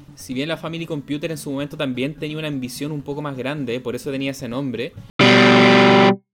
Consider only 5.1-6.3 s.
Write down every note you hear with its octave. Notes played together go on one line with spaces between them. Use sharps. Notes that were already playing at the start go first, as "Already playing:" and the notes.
B2 G3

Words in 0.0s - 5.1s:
si bien la Family Computer en su momento también tenía una ambición un poco más grande, por eso tenía ese nombre,